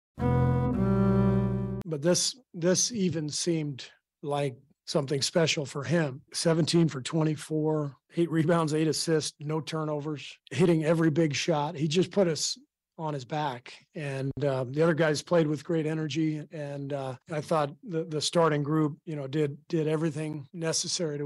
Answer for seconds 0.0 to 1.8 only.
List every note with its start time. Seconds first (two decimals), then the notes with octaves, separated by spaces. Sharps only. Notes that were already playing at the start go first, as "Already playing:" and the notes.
0.19 F1 B3
0.74 B1 G3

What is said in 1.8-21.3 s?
But this this even seemed like something special for him. 17 for 24, eight rebounds, eight assists, no turnovers, hitting every big shot. He just put us on his back. And uh, the other guys played with great energy. And uh, I thought the, the starting group, you know, did did everything necessary to